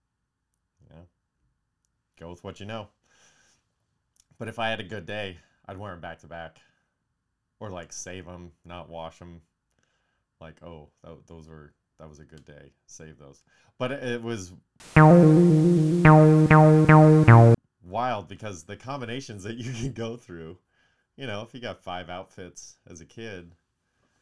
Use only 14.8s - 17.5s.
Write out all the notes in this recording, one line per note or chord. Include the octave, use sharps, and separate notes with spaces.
D#3
F3
D#3
F3
D#3
F3
D#3
F3
D#3
D#3
D#3
A#2